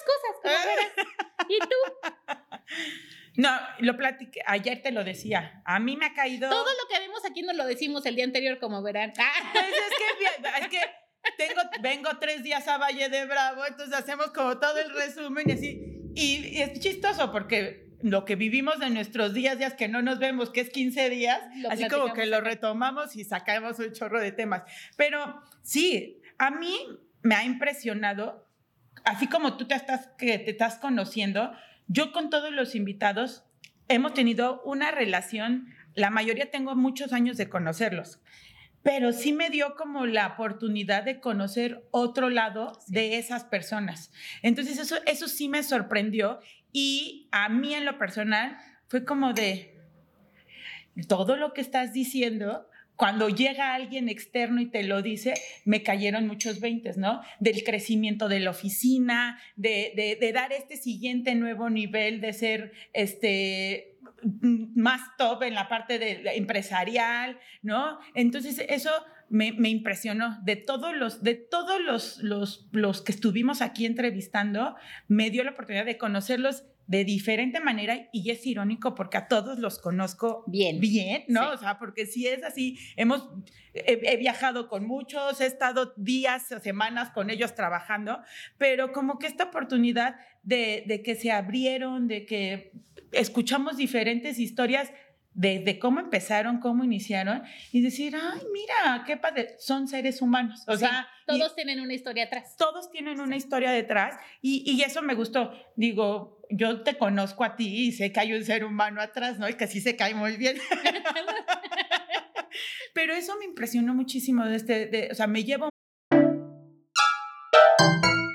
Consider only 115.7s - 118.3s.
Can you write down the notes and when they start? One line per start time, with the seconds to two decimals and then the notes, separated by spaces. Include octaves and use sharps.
116.11 D3 C4 D4 E4
116.96 G#5 D6 E6 F6
117.53 A#4 D#5 E5 F#5 G5 A5
117.79 G1 D#3 E3 G3 C6 G6
118.03 A#1 F3 E4 F6 C#7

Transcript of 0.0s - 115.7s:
cosas, como verás. ¿Y tú? No, lo platiqué, ayer te lo decía. A mí me ha caído. Todo lo que vimos aquí nos lo decimos el día anterior, como verán. Ah, Pues es que, bien, es que tengo, vengo tres días a Valle de Bravo, entonces hacemos como todo el resumen y así. Y, es chistoso porque lo que vivimos en nuestros días, días que no nos vemos, que es 15 días, Lo así como que lo retomamos y sacamos un chorro de temas. Pero sí, a mí me ha impresionado, así como tú te estás, que te estás conociendo, yo con todos los invitados hemos tenido una relación, la mayoría tengo muchos años de conocerlos, pero sí me dio como la oportunidad de conocer otro lado de esas personas. Entonces eso, eso sí me sorprendió y a mí en lo personal fue como de todo lo que estás diciendo. Cuando llega alguien externo y te lo dice, me cayeron muchos veintes, ¿no? Del crecimiento de la oficina, de, dar este siguiente nuevo nivel, de ser este, más top en la parte de empresarial, ¿no? Entonces eso me, me impresionó. De todos los, de todos los, los, los que estuvimos aquí entrevistando, me dio la oportunidad de conocerlos de diferente manera y es irónico porque a todos los conozco bien, bien ¿no? O sea, porque si es así, hemos, he, viajado con muchos, he estado días o semanas con ellos trabajando, pero como que esta oportunidad de, de que se abrieron, de que escuchamos diferentes historias, de, cómo empezaron, cómo iniciaron y decir, ay, mira, qué padre, son seres humanos. O sea, todos tienen una historia atrás. Todos tienen una historia detrás y, y, eso me gustó. Digo, yo te conozco a ti y sé que hay un ser humano atrás, ¿no? Y que sí se cae muy bien. Pero eso me impresionó muchísimo. De este, de, o sea, me llevo